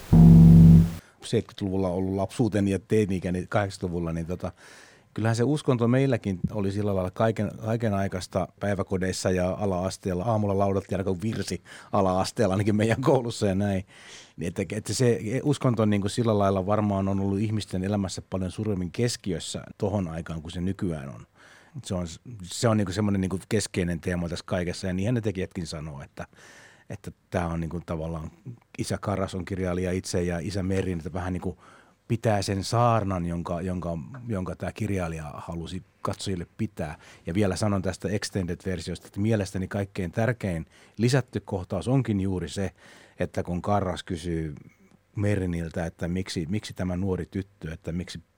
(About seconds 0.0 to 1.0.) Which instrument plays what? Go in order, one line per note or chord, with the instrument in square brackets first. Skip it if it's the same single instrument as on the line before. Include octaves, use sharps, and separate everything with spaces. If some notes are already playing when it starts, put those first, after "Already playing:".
[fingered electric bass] F#1 E3 A#3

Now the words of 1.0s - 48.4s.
70-luvulla ollut lapsuuteni ja teini-ikäni 80-luvulla, niin tota, kyllähän se uskonto meilläkin oli sillä lailla kaiken, kaiken aikaista päiväkodeissa ja ala-asteella. Aamulla laudattiin aina virsi ala-asteella ainakin meidän koulussa ja näin. Niin että, että se uskonto niin kuin sillä lailla varmaan on ollut ihmisten elämässä paljon suuremmin keskiössä tohon aikaan kuin se nykyään on. Se on, se on niin semmoinen niin keskeinen teema tässä kaikessa ja niinhän ne tekijätkin sanoo, että että tämä on niin kuin tavallaan, isä Karas on kirjailija itse ja isä Merin, että vähän niin kuin pitää sen saarnan, jonka, jonka, jonka tämä kirjailija halusi katsojille pitää. Ja vielä sanon tästä extended-versiosta, että mielestäni kaikkein tärkein lisätty kohtaus onkin juuri se, että kun Karras kysyy Meriniltä, että miksi, miksi tämä nuori tyttö, että miksi